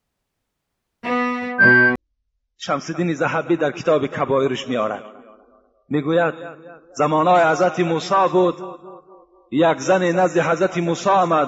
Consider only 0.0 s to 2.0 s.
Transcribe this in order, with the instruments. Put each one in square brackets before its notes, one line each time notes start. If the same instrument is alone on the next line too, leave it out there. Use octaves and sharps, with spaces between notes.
[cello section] B3
[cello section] B2 [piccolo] G6